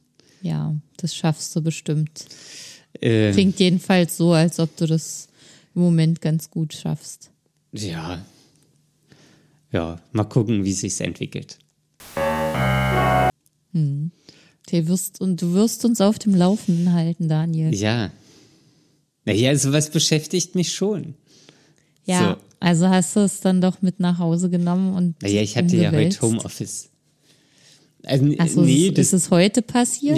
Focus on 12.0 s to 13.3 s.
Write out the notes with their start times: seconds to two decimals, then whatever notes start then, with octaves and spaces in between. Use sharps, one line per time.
12.17 D#2 C#5
12.54 C2
12.92 C#2 E3 F#4